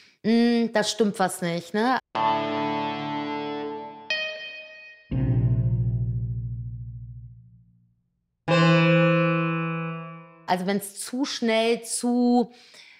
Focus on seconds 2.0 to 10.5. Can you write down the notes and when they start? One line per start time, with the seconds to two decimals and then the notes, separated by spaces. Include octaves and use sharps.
2.15 A2 D4 A4
4.10 D#5
5.11 A#1 C3
8.48 E3 C5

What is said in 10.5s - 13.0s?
Also wenn es zu schnell, zu,